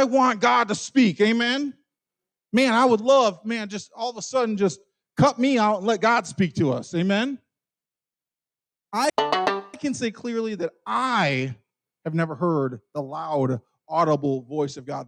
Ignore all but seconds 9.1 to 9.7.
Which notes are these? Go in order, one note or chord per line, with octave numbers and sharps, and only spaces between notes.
D3 D4
F#3 F#4
G3 G4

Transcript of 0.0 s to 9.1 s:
want God to speak. Amen. Man, I would love, man, just all of a sudden just cut me out and let God speak to us. Amen. I